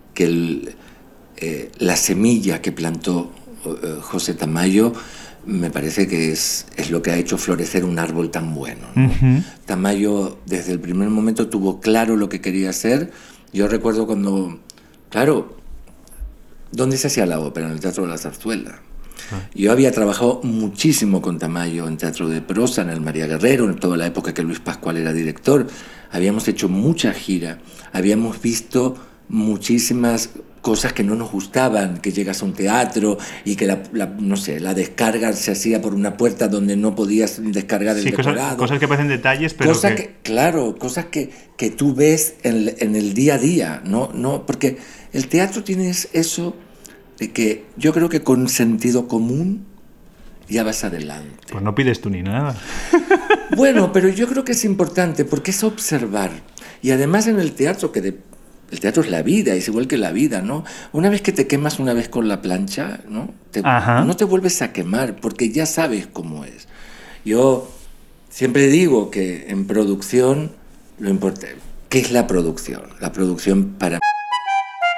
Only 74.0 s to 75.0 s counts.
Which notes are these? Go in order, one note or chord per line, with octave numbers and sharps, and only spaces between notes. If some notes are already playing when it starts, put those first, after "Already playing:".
G#5
B5
G5
F5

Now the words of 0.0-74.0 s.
que el, eh, la semilla que plantó eh, José Tamayo me parece que es, es lo que ha hecho florecer un árbol tan bueno. Tamayo desde el primer momento tuvo claro lo que quería hacer. Yo recuerdo cuando, claro, ¿dónde se hacía la ópera? En el Teatro de la Zarzuela. Yo había trabajado muchísimo con Tamayo en teatro de prosa, en el María Guerrero, en toda la época que Luis Pascual era director. Habíamos hecho mucha gira, habíamos visto muchísimas cosas que no nos gustaban, que llegas a un teatro y que la, la- no sé, la descarga se hacía por una puerta donde no podías descargar el Sí, decorado. cosas que parecen detalles, pero Cosas que, que, claro, cosas que, que tú ves en, en el día a día, ¿no? no Porque el teatro tiene es- eso de que yo creo que con sentido común ya vas adelante. pues no pides tú ni nada. Bueno, pero yo creo que es importante porque es observar. Y además en el teatro, que de- el teatro es la vida, es igual que la vida, ¿no? Una vez que te quemas una vez con la plancha, ¿no? Te- no te vuelves a quemar porque ya sabes cómo es. Yo siempre digo que en producción lo importante, ¿qué es la producción? La producción para